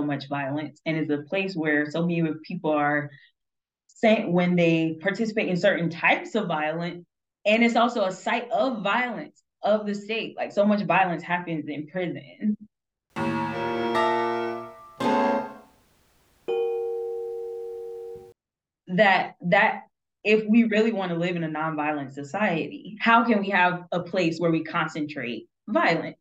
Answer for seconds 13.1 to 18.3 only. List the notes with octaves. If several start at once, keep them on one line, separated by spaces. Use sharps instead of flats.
D#2 A2
A#2
E5 A5 A#5 D6 A#6
C#2 G#3 A3 B3 C#4 C5
F#4 A#4 G5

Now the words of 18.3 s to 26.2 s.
that that if we really want to live in a nonviolent society, how can we have a place where we concentrate violence?